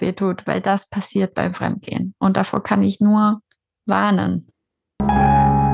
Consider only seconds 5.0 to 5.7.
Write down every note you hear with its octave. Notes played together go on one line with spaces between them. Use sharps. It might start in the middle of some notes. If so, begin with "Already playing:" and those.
Already playing: C#2 G3
G#5
C#3 G5